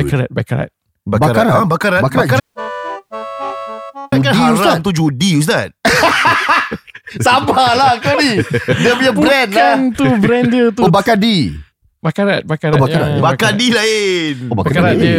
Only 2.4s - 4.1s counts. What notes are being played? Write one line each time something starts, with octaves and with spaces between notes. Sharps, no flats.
A3 B4 D5
E4 G4
A3 C#5 E5
C#4 G4
A3
C#4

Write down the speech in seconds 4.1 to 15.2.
kan judi, haram Ustaz. tu judi Ustaz. Sabarlah kau ni. Dia punya brand lah. Bukan tu brand dia tu. Oh, Bacardi. bakarat, bakarat. Oh, bakarat. Ya, Bakadi lain. Oh, Bakarat dia